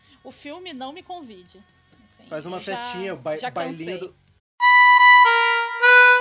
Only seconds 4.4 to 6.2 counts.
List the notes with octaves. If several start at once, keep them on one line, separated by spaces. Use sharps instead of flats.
B5
B5
A#4
B4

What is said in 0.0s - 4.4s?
o filme não me convide. Assim, Faz uma já- festinha, o ba- já bailinho, do,